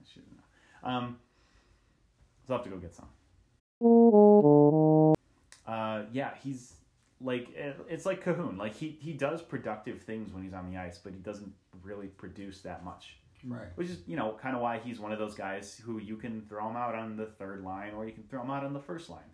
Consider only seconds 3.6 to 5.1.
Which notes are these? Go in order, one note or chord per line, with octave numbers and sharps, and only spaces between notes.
A#3
G#3
D3
D#3